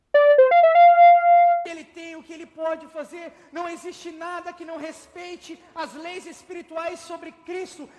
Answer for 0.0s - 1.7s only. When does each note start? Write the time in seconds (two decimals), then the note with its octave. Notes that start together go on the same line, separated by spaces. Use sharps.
0.14 D5
0.38 C5
0.51 F5
0.63 E5
0.75 F5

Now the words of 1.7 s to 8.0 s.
Ele tem, o que Ele pode fazer. Não existe nada que não respeite as leis espirituais sobre Cristo.